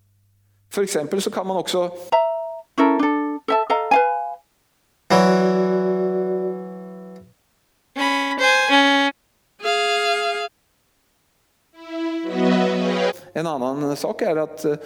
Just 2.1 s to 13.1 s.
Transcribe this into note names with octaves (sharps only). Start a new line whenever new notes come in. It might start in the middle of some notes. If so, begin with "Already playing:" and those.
E5 A#5
C#4 E4 A4 A#4
D4 A4
A4 E5 A5
A4 D#5 F5 A#5
B4 F5 G#5
E3 F#3 F#4 D5
C#4 B5
C5 G#5
C#4
G#4 F5
E4
F#3 B3 F#4 B4 D#5 E5
G#4 B4 C#5 D#5 F5 G5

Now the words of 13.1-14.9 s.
en annan sak är att,